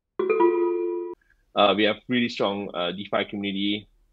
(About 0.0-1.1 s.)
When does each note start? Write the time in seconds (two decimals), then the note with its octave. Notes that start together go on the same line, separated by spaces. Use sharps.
0.19 F#4
0.30 A4
0.40 F4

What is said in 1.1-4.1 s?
Uh, we have really strong DeFi community,